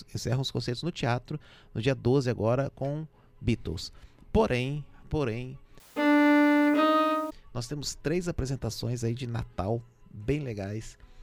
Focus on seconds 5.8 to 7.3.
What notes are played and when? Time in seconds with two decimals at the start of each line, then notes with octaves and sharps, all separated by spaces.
5.97 D4
6.75 D#4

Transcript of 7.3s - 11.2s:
nós temos três apresentações aí de Natal bem legais